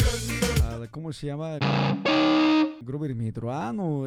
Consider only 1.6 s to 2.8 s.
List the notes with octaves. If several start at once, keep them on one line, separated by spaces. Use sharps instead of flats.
C#3 G3
D#4 C#5